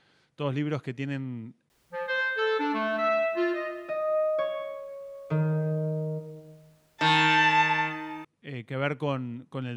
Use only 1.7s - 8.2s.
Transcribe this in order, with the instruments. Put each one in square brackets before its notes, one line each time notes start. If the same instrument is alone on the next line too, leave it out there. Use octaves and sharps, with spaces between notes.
[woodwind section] F3
C5
A4
D4
A3
E5
F4
D#5
[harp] D#5
C#5
D#3
[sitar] D#3 [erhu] A5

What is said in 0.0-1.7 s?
todos libros que tienen